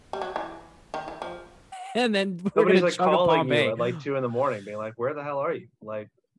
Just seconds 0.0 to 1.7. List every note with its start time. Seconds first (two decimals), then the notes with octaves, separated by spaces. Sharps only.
0.13 G3
0.22 F#3
0.36 E3
0.94 D#3
1.08 E3
1.22 F3